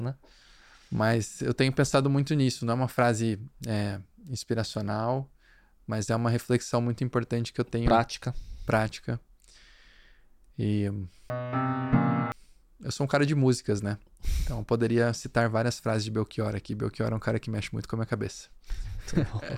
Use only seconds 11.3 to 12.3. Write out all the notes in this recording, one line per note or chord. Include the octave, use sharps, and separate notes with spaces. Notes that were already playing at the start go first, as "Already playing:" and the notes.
Already playing: B2
C3
A#2 C#3 F3 A#3 C#4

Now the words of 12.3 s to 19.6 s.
eu sou um cara de músicas, né? Então eu poderia citar várias frases de Belchior aqui. Belchior é um cara que mexe muito com a minha cabeça.